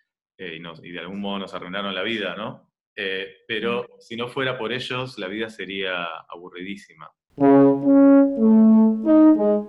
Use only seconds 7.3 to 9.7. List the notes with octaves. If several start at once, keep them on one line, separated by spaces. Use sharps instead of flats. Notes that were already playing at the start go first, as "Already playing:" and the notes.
C#3
C#4
A3
D#4
G#3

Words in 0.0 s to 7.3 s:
eh, y, de algún modo nos arruinaron la vida, ¿no? Eh, pero mm. si no fuera por ellos, la vida sería aburridísima.